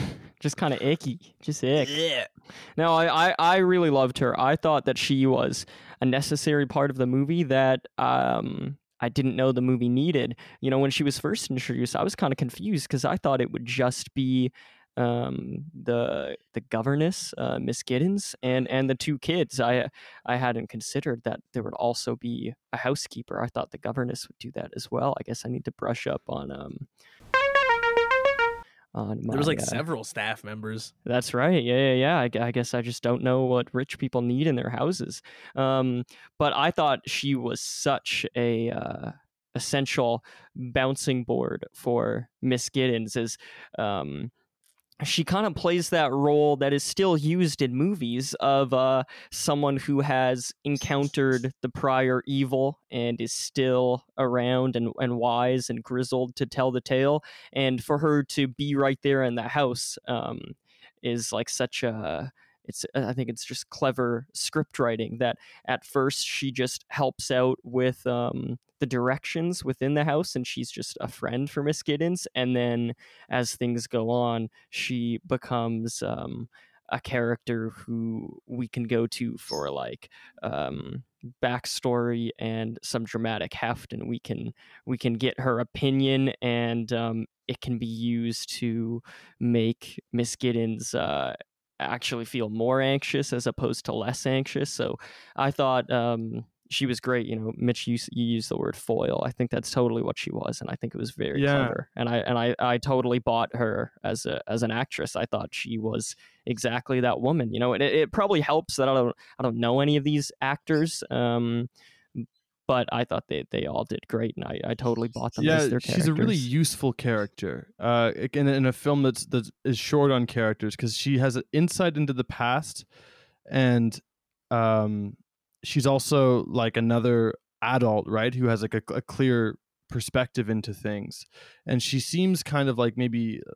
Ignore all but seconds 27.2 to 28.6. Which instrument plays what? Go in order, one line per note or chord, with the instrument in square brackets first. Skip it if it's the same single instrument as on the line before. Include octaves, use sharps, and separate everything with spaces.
[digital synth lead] C5
C#5
C#5
C5
A#4
A#4
A#4
C5
C#5
A#4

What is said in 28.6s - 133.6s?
on my, There was like uh, several staff members. that's right. Yeah, yeah, yeah. I, I guess I just don't know what rich people need in their houses. Um, but I thought she was such a uh, essential bouncing board for Miss Giddens. Is um, she kind of plays that role that is still used in movies of uh, someone who has encountered the prior evil and is still around and, and wise and grizzled to tell the tale. And for her to be right there in the house um, is like such a. It's, I think it's just clever script writing that at first she just helps out with um, the directions within the house and she's just a friend for Miss Giddens. And then as things go on, she becomes um, a character who we can go to for like um, backstory and some dramatic heft, and we can we can get her opinion, and um, it can be used to make Miss Giddens. Uh, actually feel more anxious as opposed to less anxious so i thought um, she was great. You know, Mitch, you, you used the word foil. I think that's totally what she was, and I think it was very Yeah. clever. And I and I, I totally bought her as a as an actress. I thought she was exactly that woman. You know, and it, it probably helps that I don't I don't know any of these actors. Um, but I thought they, they all did great, and I, I totally bought them yeah, as their she's a really useful character. Uh, in, in a film that's that is short on characters because she has an insight into the past, and um, she's also like another adult, right? Who has like a, a clear perspective into things, and she seems kind of like maybe